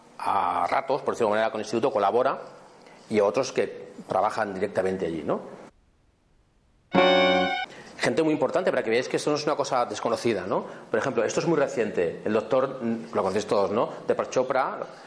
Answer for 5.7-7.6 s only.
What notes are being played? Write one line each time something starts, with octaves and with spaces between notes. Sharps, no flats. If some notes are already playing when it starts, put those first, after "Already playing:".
F#2 D4 F4 F#4 C#5 F#5 G5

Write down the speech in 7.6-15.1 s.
gente muy importante para que veáis que esto no es una cosa desconocida, ¿no? Por ejemplo, esto es muy reciente. El doctor, lo conocéis todos, ¿no? De Chopra,